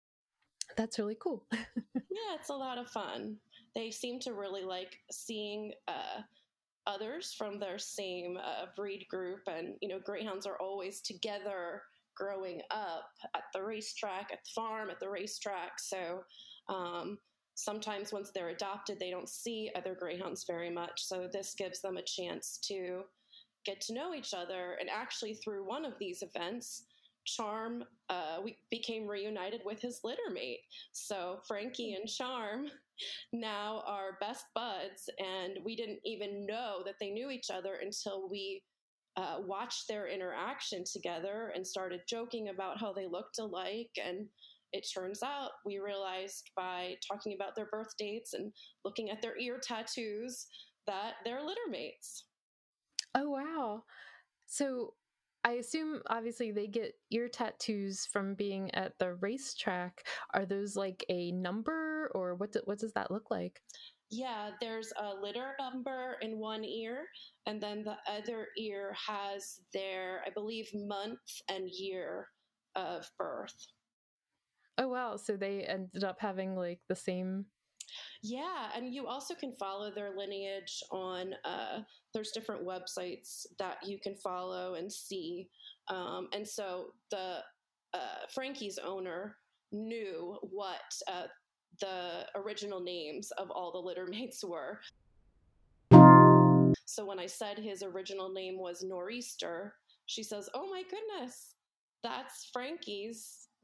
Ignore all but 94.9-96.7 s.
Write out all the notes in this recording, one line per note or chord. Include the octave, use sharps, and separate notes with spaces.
C3 F3 D#4 F4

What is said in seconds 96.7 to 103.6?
So when I said his original name was Nor'easter, she says, "Oh my goodness, that's Frankie's.